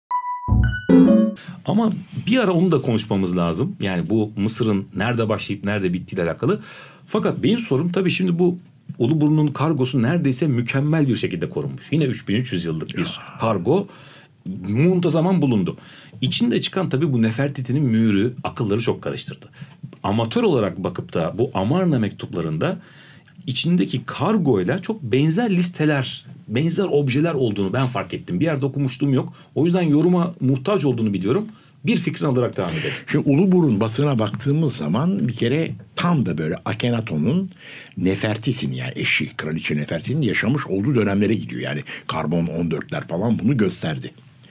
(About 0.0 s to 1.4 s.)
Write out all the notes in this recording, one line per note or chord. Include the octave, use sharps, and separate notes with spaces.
B5
B1 G2 A#2
F#6
F3 F#3 G#3 C4 A4 B4
G3 A3 E4 C#5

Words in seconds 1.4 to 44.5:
Ama bir ara onu da konuşmamız lazım. Yani bu Mısır'ın nerede başlayıp nerede bittiğiyle alakalı. Fakat benim sorum tabii şimdi bu Uluburun'un kargosu neredeyse mükemmel bir şekilde korunmuş. Yine 3300 yıllık bir kargo muntazaman bulundu. İçinde çıkan tabii bu Nefertiti'nin mührü akılları çok karıştırdı. Amatör olarak bakıp da bu Amarna mektuplarında içindeki kargoyla çok benzer listeler, benzer objeler olduğunu ben fark ettim. Bir yerde okumuşluğum yok. O yüzden yoruma muhtaç olduğunu biliyorum. Bir fikrini alarak devam edelim. Şimdi Uluburun basına baktığımız zaman bir kere tam da böyle Akenaton'un Nefertiti'nin yani eşi Kraliçe Nefertiti'nin yaşamış olduğu dönemlere gidiyor. Yani karbon 14'ler falan bunu gösterdi.